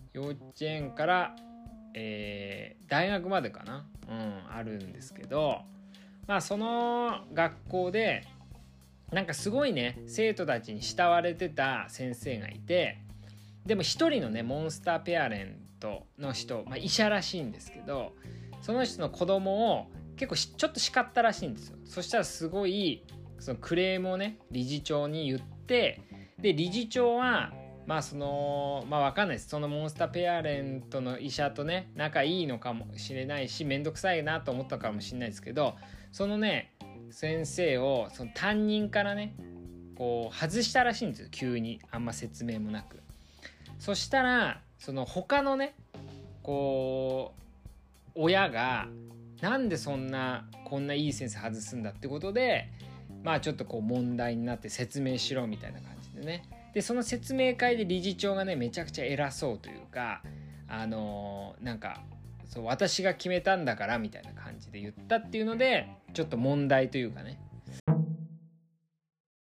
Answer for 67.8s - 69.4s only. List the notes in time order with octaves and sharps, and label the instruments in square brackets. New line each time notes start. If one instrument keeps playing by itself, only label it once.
[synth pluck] D#3 E3 A3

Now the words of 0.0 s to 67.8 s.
幼稚園から、えー、大学までかな？うん、あるんですけど、まあ、その学校で、なんかすごいね、生徒たちに慕われてた先生がいて、でも一人のね、モンスターペアレントの人、まあ、医者らしいんですけど、その人の子供を結構ちょっと叱ったらしいんですよ。そしたらすごいそのクレームをね理事長に言ってで理事長はまあそのまあわかんないです。そのモンスターペアレントの医者とね仲いいのかもしれないし面倒くさいなと思ったかもしれないですけどそのね先生をその担任からねこう外したらしいんですよ。急に。あんま説明もなく。そしたらその他のねこう親がなんでそんなこんないい先生外すんだってことでまあちょっとこう問題になって説明しろみたいな感じでね。でその説明会で理事長がねめちゃくちゃ偉そうというかあのー、なんかそう私が決めたんだからみたいな感じで言ったっていうのでちょっと問題というかね